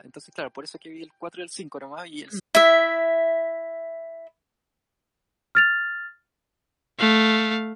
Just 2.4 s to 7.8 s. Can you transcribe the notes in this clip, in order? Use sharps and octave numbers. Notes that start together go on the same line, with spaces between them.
E4 E5
F6 A6 F7
A3 F5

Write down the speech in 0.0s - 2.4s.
Entonces, claro, por eso que vi el 4 y el 5 nomás, y el Mm.